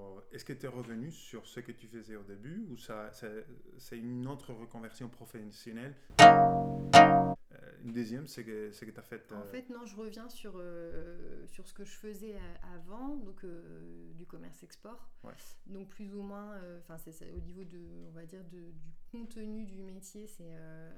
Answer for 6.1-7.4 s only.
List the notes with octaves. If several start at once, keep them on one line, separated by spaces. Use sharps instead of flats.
C#3 F#3 A#3 D#4
C#3 F#3 A#3 D#4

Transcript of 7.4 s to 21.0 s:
euh, Une deuxième, c'est que, que tu as fait. En euh, fait, non, je reviens sur, sur ce que je faisais avant, donc du commerce-export. Donc, plus ou moins, enfin, c'est au niveau de, on va dire, de, du contenu du métier, c'est